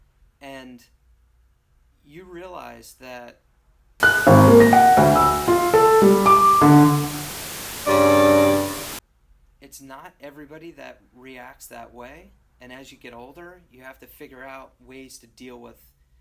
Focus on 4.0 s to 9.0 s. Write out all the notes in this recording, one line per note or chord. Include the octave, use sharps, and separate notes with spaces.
F#6
G#1
A#3
A#6
F#5
D2
E6
F4
A4
G3
D6
D3
G2 C#3 D5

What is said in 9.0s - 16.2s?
it's not everybody that reacts that way. And as you get older, you have to figure out ways to deal with